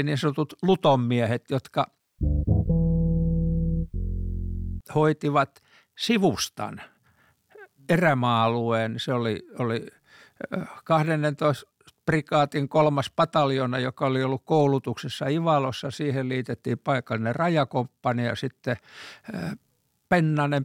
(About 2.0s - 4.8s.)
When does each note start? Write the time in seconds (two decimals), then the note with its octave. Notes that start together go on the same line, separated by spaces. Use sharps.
2.21 G1 D2
2.47 D#2 G#2 C3 E3
2.65 D1 E3
3.93 F1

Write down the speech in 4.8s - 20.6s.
hoitivat sivustan erämaa-alueen. Se oli, oli 12 prikaatin kolmas pataljona, joka oli ollut koulutuksessa Ivalossa. Siihen liitettiin paikallinen rajakomppani ja sitten Pennanen